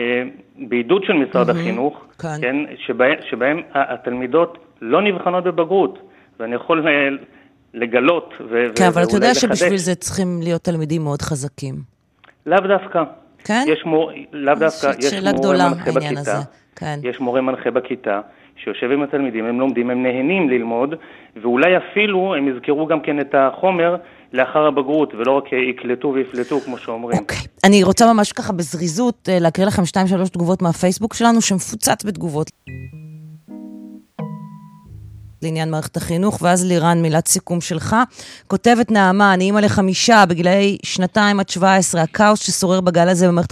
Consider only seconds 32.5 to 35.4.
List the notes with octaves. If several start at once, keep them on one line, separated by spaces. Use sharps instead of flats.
F2 C3 B6 D#7
D#3
G#3 B3 D#4
D#3 E3 G#3 B5
G#1 D2 G#2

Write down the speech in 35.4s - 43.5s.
לעניין מערכת החינוך, ואז לירן, מילת סיכום שלך. כותבת נעמה, אני אימא לחמישה, בגילאי שנתיים עד שבע עשרה, הכאוס ששורר בגל הזה במערכת